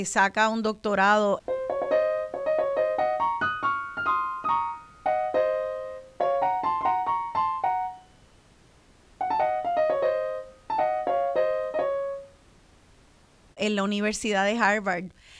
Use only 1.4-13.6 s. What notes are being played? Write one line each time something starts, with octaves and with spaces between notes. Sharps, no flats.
C5
C#5
C#5
C5 D#5
C#5
D#5
C#5
C5 D#5
D#5 F#5
A#5 C#6
D#6 F#6
C#6 F6
F6
C6 D#6
D#6
A#5 C#6
D#5 F#5
C5 D#5
C#5 F5
F#5 A#5
A5 C6
C6
F#5 A#5
A#5 C#6
A5 C6
F#5 A#5
F#5
A5
D#5 F#5
F5
D#5
C#5
C5 D#5
A5
D#5 F#5
C#5 F5
C5 D#5
D#5
C#5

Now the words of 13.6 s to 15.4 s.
en la Universidad de Harvard.